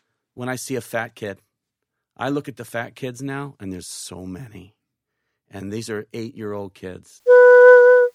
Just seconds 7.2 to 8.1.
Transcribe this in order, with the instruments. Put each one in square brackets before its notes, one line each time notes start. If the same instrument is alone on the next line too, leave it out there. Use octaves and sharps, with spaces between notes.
[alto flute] B4